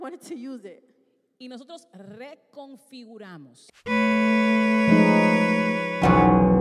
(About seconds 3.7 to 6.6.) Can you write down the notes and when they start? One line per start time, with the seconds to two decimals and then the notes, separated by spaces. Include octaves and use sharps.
3.88 A3 B4 C#5
4.87 F3 G#3 D#4
6.02 E1 B1 F3 C#4 F#5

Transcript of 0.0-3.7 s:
wanted to use it. Y nosotros reconfiguramos